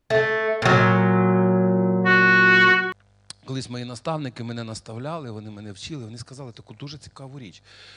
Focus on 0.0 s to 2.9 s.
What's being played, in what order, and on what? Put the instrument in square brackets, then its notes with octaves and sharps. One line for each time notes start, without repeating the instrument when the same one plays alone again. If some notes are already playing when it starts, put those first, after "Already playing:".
[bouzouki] A3
A#2 F#3
[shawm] F#4